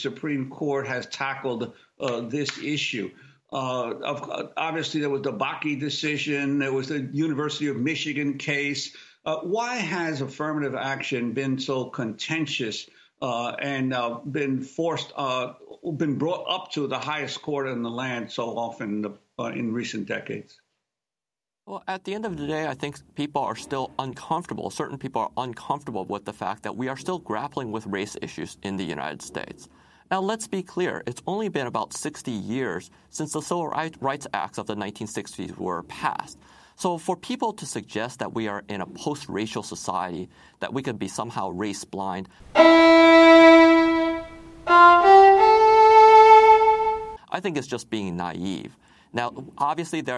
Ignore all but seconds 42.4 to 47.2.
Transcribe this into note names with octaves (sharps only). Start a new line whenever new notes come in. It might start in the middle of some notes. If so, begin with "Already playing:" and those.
E4
F4
G4
A4